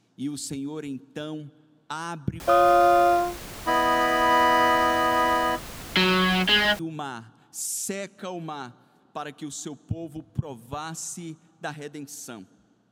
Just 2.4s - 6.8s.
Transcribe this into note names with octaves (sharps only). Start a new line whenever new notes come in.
F4 C#5 D#6
B3 E4 D#5 B5
F#3
G#3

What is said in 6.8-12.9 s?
o mar, seca o mar, para que o seu povo provasse da redenção.